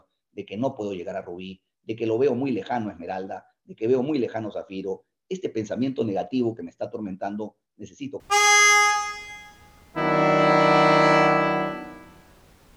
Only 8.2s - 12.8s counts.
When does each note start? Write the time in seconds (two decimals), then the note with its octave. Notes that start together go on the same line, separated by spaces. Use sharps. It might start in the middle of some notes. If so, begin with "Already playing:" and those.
8.32 G#4
9.97 D#3 F#3 B3 D4 E4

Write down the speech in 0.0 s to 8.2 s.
de que no puedo llegar a Rubí, de que lo veo muy lejano, Esmeralda, de que veo muy lejano, Zafiro. Este pensamiento negativo que me está atormentando, necesito